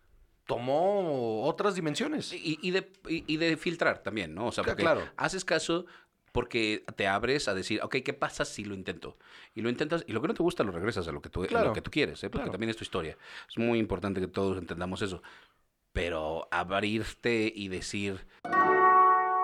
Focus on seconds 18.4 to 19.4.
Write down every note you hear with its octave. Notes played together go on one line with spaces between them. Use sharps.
F#5
F#4
A4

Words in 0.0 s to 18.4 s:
tomó otras dimensiones. Y, y de, y, de filtrar también, ¿no? O sea, porque claro. haces caso porque te abres a decir, ok, ¿qué pasa si lo intento? Y lo intentas, y lo que no te gusta lo regresas a lo que tú, a lo que tú quieres, ¿eh? porque Claro. también es tu historia. Es muy importante que todos entendamos eso. Pero abrirte y decir,